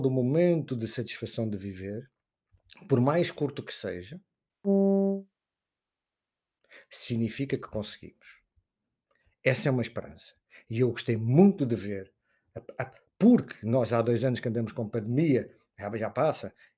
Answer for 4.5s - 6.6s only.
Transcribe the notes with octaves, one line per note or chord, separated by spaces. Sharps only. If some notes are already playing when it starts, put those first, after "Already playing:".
G3